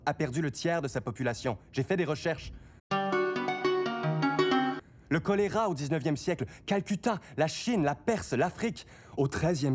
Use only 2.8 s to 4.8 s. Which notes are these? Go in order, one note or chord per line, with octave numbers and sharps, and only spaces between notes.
G3
F#4
B3
F#5
F#4
A#3
D#3
C#4
F#4
C4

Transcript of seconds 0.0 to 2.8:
a perdu le tiers de sa population. J'ai fait des recherches.